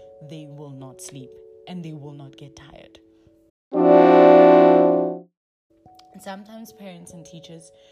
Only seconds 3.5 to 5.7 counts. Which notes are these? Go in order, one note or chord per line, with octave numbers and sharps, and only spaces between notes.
F3 C4 D4 E4 F#4 D5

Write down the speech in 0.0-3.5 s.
they will not sleep and they will not get tired.